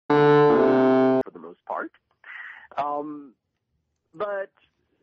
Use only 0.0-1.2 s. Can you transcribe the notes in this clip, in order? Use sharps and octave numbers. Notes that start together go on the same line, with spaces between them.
D3
A#2
C3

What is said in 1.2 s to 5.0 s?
for the most part. Um, but